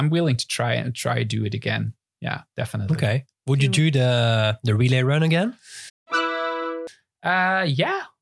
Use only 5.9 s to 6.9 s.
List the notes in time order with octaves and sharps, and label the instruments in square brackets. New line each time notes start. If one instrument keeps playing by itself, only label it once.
[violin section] E4 [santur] B4 [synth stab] D6 E6 F#6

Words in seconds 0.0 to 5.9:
I'm willing to try and try do it again. Yeah, definitely. Okay. Would you do the the relay run again?